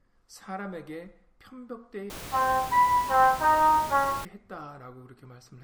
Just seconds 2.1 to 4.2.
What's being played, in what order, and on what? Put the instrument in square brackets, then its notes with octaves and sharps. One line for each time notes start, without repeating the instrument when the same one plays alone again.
[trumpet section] C4
B5
C4
D#4
C#4